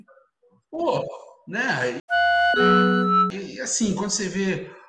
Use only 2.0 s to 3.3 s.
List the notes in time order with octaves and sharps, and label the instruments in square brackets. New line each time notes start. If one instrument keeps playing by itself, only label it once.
[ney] F5 [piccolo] F#6
[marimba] F#3 G#4 [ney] B3 [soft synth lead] E6